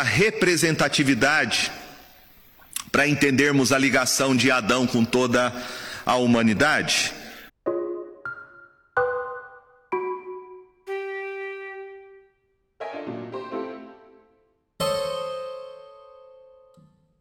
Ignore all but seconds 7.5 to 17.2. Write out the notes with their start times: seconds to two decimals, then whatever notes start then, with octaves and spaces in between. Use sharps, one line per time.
7.66 F4 G#4 C#5 D#5
8.25 F6
8.97 B4 G5 C6 D6 D#6 F#6
9.92 F#4 B5 D7
10.87 G4
12.80 A#4 C#5 D#5 E5 G5 G#5
12.93 D4 F4 A4 D#5
13.06 A#2 F#3 D4
13.32 G4 C5
13.51 A3 C4 E4 F4 G4 A4
14.80 A4 C5 C#5 D#5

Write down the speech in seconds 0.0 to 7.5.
representatividade para entendermos a ligação de Adão com toda a humanidade.